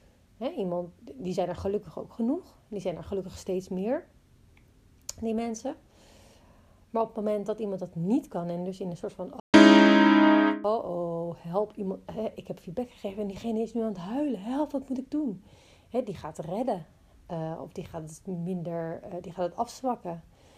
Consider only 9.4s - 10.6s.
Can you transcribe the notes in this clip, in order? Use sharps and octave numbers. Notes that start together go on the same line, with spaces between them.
G#3 C#4 D#4 E4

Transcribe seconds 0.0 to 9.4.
Iemand, die zijn er gelukkig ook genoeg. Die zijn er gelukkig steeds meer, die mensen. Maar op het moment dat iemand dat niet kan en dus in een soort van,